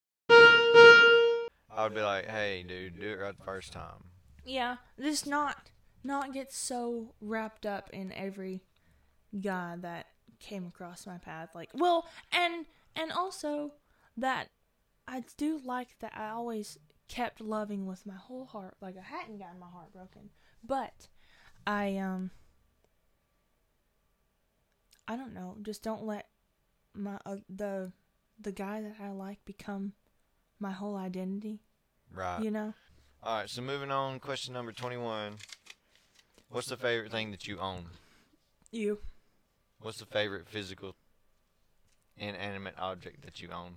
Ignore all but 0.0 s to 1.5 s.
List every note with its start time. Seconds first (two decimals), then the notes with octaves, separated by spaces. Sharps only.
0.30 A#4
0.75 A#4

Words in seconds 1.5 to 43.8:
I would be like, hey, dude, do it right the first time. yeah, just not not get so wrapped up in every guy that came across my path. Like, well, and and also that I do like that I always kept loving with my whole heart. Like I hadn't gotten my heart broken, but I um I don't know. Just don't let my uh, the the guy that I like become my whole identity. Right. You know. All right, so moving on, question number 21. What's the favorite thing that you own? You. What's the favorite physical inanimate object that you own?